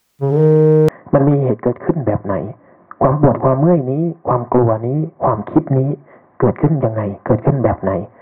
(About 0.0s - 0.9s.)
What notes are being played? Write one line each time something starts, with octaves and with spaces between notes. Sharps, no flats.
C#3
D3
D#3